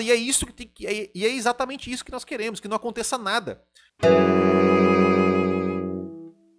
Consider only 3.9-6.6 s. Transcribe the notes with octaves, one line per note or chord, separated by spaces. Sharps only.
F#2 E3 G3 G#4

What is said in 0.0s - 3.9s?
E é isso que tem, é, e é exatamente isso que nós queremos, que não aconteça nada,